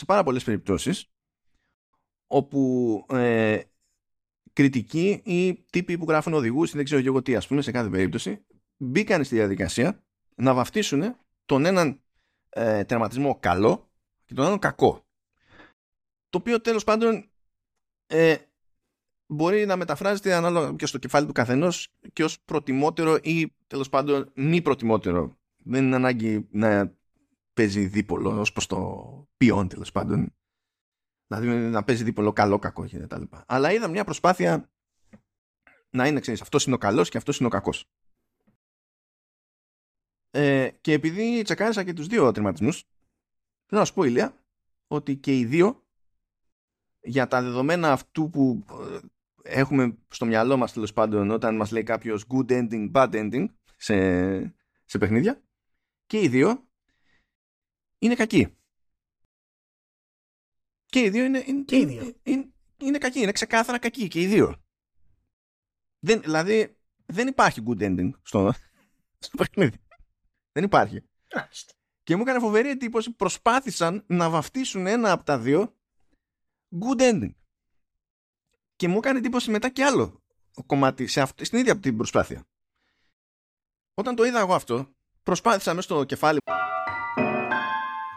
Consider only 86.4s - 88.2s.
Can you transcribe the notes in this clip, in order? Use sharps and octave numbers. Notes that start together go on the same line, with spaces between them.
E5 F#5 D6 F6
A#5 B6
G1 B2 A3 D#5 D#7
A5 C6 G6 G#6